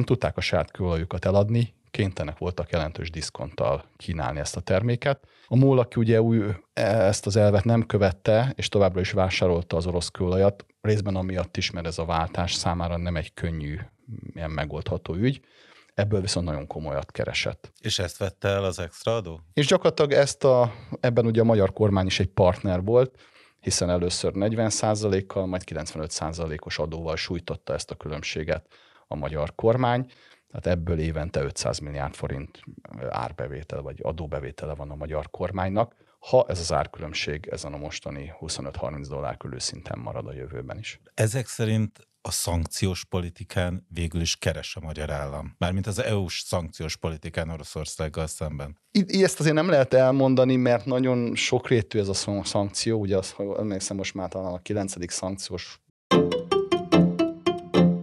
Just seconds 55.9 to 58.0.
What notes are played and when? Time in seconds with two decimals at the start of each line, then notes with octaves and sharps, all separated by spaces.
56.11 F2 D3 F3 C4 C5
56.32 B4
56.52 G4
56.72 F4
56.92 F2 D3 F3 C4 E4
57.19 E4
57.47 F4
57.74 F2 D3 F3 C4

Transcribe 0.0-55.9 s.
tudták a saját kőolajukat eladni, kénytelenek voltak jelentős diszkonttal kínálni ezt a terméket. A MOL, aki ugye új, ezt az elvet nem követte, és továbbra is vásárolta az orosz kőolajat, részben amiatt is, mert ez a váltás számára nem egy könnyű, ilyen megoldható ügy, ebből viszont nagyon komolyat keresett. És ezt vette el az extra adó? És gyakorlatilag ezt a, ebben ugye a magyar kormány is egy partner volt, hiszen először 40%-kal, majd 95%-os adóval sújtotta ezt a különbséget a magyar kormány. Tehát ebből évente 500 milliárd forint árbevétel vagy adóbevétele van a magyar kormánynak, ha ez az árkülönbség ezen a mostani 25-30 dollár körül szinten marad a jövőben is. Ezek szerint a szankciós politikán végül is keres a magyar állam. Mármint az EU-s szankciós politikán Oroszországgal szemben. I- ezt azért nem lehet elmondani, mert nagyon sokrétű ez a szankció. Ugye azt, emlékszem, most már talán a kilencedik szankciós